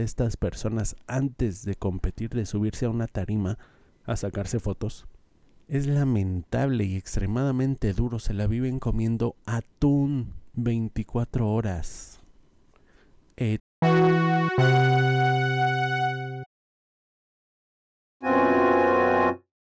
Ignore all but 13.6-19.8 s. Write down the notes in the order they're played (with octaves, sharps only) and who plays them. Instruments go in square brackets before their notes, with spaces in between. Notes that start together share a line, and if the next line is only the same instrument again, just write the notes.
[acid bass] E3 [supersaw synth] F#4
[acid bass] C3 [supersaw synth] F#5
[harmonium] F#2 B2 C4 F4 F#4 G#5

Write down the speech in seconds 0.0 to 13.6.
estas personas antes de competir, de subirse a una tarima a sacarse fotos? Es lamentable y extremadamente duro. Se la viven comiendo atún 24 horas. Eh,